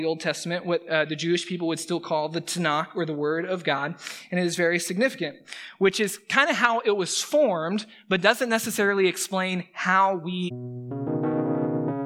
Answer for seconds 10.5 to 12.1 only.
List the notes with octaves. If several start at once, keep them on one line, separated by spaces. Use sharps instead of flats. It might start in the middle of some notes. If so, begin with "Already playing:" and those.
Already playing: B2
C#3
B2 D#3
B2 D#3
C#3
C#3
B2
C#3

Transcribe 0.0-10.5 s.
Old Testament, what uh, the Jewish people would still call the Tanakh or the Word of God. And it is very significant, which is kind of how it was formed, but doesn't necessarily explain how we